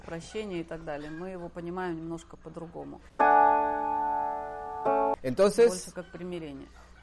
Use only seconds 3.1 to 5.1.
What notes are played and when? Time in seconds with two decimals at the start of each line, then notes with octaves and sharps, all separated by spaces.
3.19 A3 D4 F#5 G#5
4.85 A3 C#4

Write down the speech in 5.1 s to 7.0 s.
Entonces, больше как примирение.